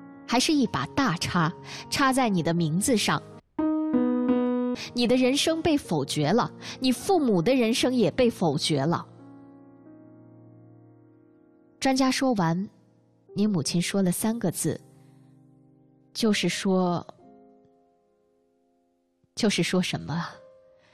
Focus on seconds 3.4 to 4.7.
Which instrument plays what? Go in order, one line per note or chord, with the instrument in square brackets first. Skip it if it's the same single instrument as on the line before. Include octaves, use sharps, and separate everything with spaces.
[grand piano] D#4
B3
B3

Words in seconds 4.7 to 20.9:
你的人生被否决了，你父母的人生也被否决了。专家说完，你母亲说了三个字，就是说。就是说什么啊？